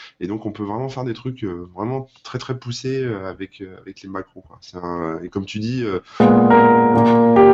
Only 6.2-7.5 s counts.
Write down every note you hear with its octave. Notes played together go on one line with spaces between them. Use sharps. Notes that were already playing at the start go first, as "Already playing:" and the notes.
Already playing: A#2 G#3 B3
A#4
A#2 A#3
G4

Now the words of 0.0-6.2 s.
et donc on peut vraiment faire des trucs euh, vraiment très très poussés euh, avec euh, avec les macros quoi. C'est un- et comme tu dis euh,